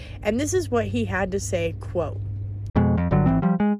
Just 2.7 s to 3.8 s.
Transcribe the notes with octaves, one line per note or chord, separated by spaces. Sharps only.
F2 B2 G#3
F2
G1 G2 D3 F#3
G#1 F2 E3 C4
F3 G3
G#3